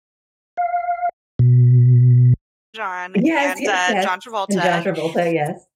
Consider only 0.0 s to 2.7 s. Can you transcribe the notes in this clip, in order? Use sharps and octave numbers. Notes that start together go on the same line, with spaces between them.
F5
B2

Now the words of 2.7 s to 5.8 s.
John yes, and yes, uh, yes. John Travolta. And John Travolta, yes.